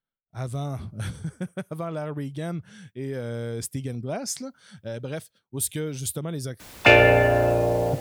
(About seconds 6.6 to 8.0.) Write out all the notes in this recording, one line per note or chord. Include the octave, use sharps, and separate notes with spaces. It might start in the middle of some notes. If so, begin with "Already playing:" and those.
A#1 F2 F4 D5 F5 A5